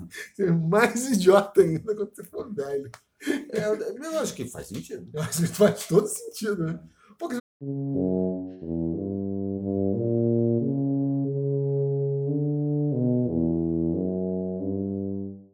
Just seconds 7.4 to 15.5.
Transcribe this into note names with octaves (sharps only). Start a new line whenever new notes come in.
C#3
F#2
E2
G2
G2
A#2
C#3
C#3
D3
B2
E2
F#2
G2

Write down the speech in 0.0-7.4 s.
Ser mais idiota ainda quando você for velho. É, eu acho que faz sentido. Eu acho que faz todo sentido, né? Porque se